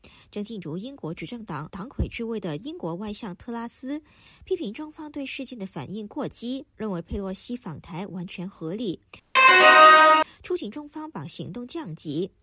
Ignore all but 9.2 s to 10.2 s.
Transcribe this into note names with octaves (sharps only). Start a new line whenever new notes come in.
C5
F#4
D#4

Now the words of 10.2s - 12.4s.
促请中方把行动降级。